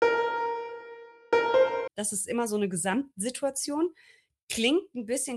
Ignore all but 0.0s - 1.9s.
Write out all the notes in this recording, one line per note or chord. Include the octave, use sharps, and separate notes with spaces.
A#4
A#4
C5